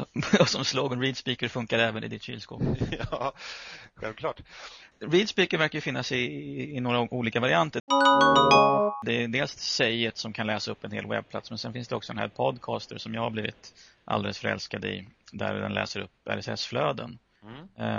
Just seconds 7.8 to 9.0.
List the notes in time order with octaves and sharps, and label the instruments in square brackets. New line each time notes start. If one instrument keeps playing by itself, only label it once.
[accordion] C#4 [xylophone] B5 D#6
[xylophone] F#6
B5 D#6
[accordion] D#2
[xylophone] C#6 F#6
[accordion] C#3 [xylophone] B5 D#6
[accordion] G#3 [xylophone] G#5 C#6
[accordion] G#3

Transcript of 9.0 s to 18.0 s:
Det är dels Säget som kan läsa upp en hel webbplats, men sen finns det också en här Podcaster som jag har blivit alldeles förälskad i, där den läser upp RSS-flöden. Mm.